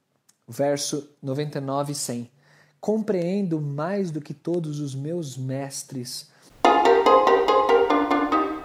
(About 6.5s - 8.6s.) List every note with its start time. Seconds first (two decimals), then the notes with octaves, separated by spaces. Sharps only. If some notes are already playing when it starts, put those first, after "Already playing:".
6.65 F4 G#4
6.85 G4 A#4
7.06 G#4 C5
7.27 G4 A#4
7.48 G#4 C5
7.69 G4 A#4
7.90 D4 F4
8.11 D4 F4
8.32 D#4 G4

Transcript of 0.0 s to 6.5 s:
verso 99 e 100. Compreendo mais do que todos os meus mestres,